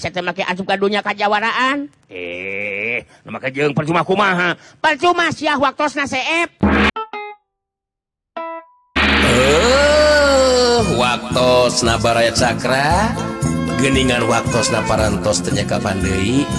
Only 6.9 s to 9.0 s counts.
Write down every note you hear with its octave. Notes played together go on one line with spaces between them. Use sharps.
A4
G#4
E4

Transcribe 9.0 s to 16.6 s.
Eh waktosna baraya cakra. Geningan waktosna parantos tanya kapan deui